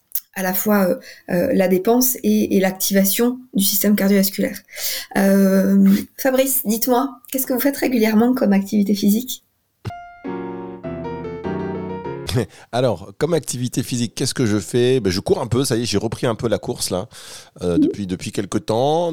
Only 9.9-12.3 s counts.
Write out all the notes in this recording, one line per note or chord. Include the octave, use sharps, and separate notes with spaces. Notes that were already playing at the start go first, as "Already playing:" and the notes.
Already playing: F5
A#2 F#3 A#3 C#4
E2 C3 F3 E5
A#4
A4
F#2 D#3 F#3 A3 C#4 G4
G4
A4
A#4
C#3 F3 A#4